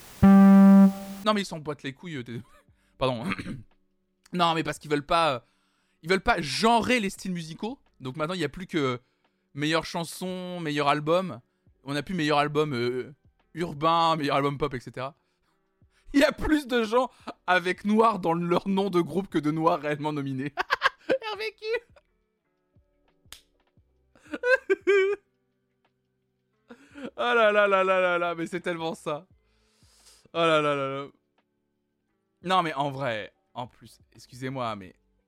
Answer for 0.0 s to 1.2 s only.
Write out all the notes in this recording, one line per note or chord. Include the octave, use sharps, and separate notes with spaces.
G3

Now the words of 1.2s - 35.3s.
Non, mais ils s'emboîtent les couilles. Euh, Pardon. non, mais parce qu'ils veulent pas. Euh, ils veulent pas genrer les styles musicaux. Donc maintenant, il n'y a plus que meilleure chanson, meilleur album. On a plus meilleur album euh, urbain, meilleur album pop, etc. Il y a plus de gens avec noir dans leur nom de groupe que de noirs réellement nominés. Hervécu Oh là là là là là là, mais c'est tellement ça. Oh là là là là. Non mais en vrai, en plus, excusez-moi, mais